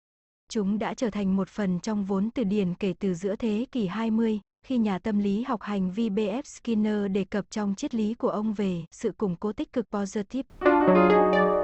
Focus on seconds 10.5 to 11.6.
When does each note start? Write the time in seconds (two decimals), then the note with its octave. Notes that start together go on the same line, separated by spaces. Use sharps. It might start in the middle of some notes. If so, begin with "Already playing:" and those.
10.61 F#4
10.65 D4 F4
10.80 D#4 F#4
10.88 F#3
10.95 F4 G#4
11.10 D#4 F#4 G#4
11.33 D5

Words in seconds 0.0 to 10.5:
Chúng đã trở thành một phần trong vốn từ điển kể từ giữa thế kỷ 20, khi nhà tâm lý học hành vi B.F. Skinner đề cập trong triết lý của ông về sự củng cố tích cực positive